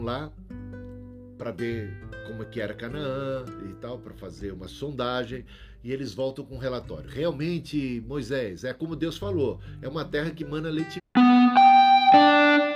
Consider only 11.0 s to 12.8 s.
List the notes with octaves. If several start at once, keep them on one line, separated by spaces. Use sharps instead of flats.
B3
G5
D4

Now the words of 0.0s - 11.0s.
lá para ver como é que era Canaã e tal, para fazer uma sondagem, e eles voltam com um relatório. Realmente, Moisés, é como Deus falou, é uma terra que mana leite